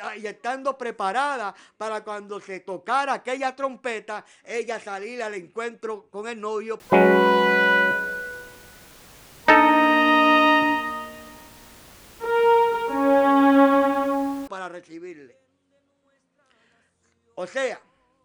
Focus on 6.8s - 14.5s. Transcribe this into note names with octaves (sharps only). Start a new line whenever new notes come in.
F#3 G#3 C#4 B4
A#3 D4 D#4 A4 D#5 A#5
A#4
C#4